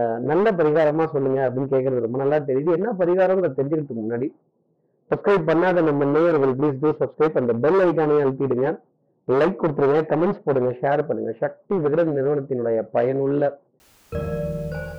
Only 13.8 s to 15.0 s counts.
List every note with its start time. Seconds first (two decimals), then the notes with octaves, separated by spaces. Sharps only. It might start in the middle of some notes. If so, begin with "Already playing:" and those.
14.12 E1 D#2 F3 A#4 D5
14.72 C5 G#5